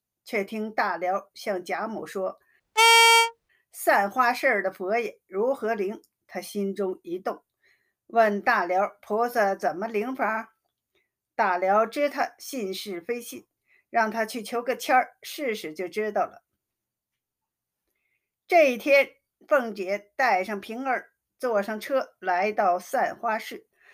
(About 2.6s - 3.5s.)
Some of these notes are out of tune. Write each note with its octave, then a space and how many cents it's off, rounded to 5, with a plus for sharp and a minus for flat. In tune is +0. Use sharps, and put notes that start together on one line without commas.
A#4 -25